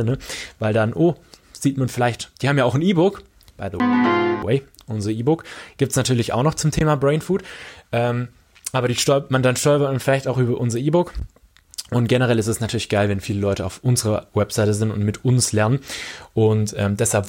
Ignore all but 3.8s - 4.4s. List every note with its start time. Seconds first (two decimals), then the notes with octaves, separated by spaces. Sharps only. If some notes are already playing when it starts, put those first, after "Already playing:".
Already playing: G#2 B3
3.93 B2
4.04 G#2 F4